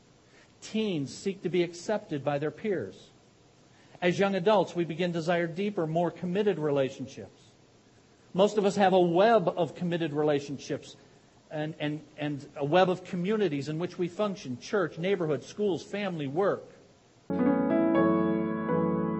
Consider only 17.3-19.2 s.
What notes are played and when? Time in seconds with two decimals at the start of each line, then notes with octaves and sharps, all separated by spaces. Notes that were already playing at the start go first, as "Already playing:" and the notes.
Already playing: F#2 E3 A3 C#4
17.39 B3
17.46 C#4
17.70 E4
17.94 F#2 E3 A3 C#5
18.68 F#2 E3 A3 B4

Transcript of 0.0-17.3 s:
Teens seek to be accepted by their peers. As young adults, we begin to desire deeper, more committed relationships. Most of us have a web of committed relationships and, and, and a web of communities in which we function church, neighborhood, schools, family, work.